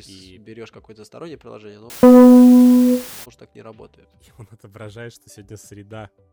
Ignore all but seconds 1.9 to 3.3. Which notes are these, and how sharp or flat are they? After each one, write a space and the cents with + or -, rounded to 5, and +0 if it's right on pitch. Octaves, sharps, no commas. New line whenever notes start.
B3 +5 B4 +25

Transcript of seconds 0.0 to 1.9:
если И- берешь какое-то стороннее приложение, оно